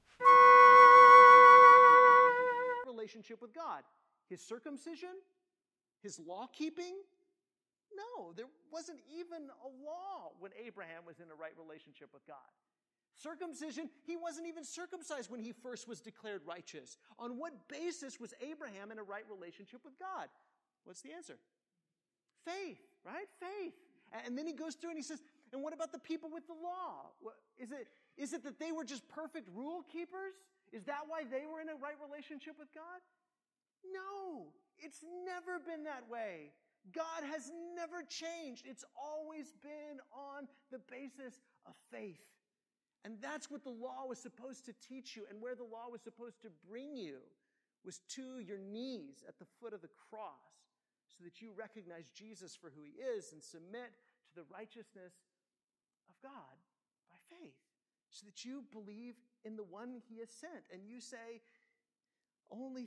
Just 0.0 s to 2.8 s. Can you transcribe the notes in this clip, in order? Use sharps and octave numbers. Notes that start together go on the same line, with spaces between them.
B4 C#6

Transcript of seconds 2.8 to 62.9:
relationship with God? His circumcision? His law keeping? No, there wasn't even a law when Abraham was in a right relationship with God. Circumcision, he wasn't even circumcised when he first was declared righteous. On what basis was Abraham in a right relationship with God? What's the answer? Faith, right? Faith. And then he goes through and he says, and what about the people with the law? Is it, is it that they were just perfect rule keepers? Is that why they were in a right relationship with God? No, it's never been that way. God has never changed. It's always been on the basis of faith. And that's what the law was supposed to teach you and where the law was supposed to bring you was to your knees at the foot of the cross so that you recognize Jesus for who he is and submit to the righteousness of God by faith so that you believe in the one he has sent and you say, only